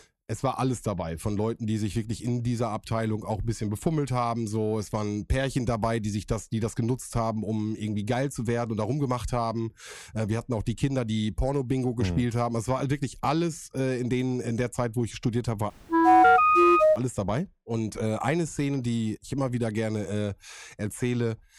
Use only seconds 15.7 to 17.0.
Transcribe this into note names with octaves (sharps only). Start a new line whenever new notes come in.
E4
F#5
A#4
D#6
F4
D#5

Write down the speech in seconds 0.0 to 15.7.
Es war alles dabei von Leuten, die sich wirklich in dieser Abteilung auch ein bisschen befummelt haben. So, es waren Pärchen dabei, die sich das, die das genutzt haben, um irgendwie geil zu werden und da rumgemacht haben. Äh, wir hatten auch die Kinder, die Porno-Bingo gespielt haben. Es war wirklich alles äh, in den in der Zeit, wo ich studiert habe, war